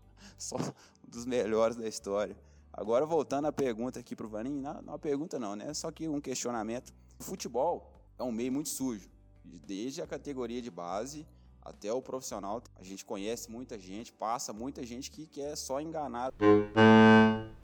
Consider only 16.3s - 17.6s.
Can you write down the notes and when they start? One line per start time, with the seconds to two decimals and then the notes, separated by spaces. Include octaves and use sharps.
16.41 G#2
16.76 A2